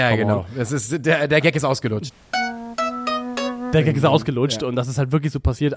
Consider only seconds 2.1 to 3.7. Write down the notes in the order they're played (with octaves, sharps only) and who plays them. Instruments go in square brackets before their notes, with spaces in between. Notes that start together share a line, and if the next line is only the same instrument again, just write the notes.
[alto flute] A#3 [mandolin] F#5
[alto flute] B3 [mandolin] E5
[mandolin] D#5
C#5